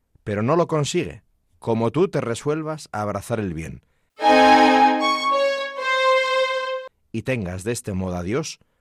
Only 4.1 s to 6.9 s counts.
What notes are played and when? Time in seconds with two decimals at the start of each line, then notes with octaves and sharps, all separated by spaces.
4.22 C4 D#4 A4 G#5
5.01 C#6
5.33 C#5
5.78 C5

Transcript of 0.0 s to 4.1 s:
pero no lo consigue, como tú te resuelvas a abrazar el bien,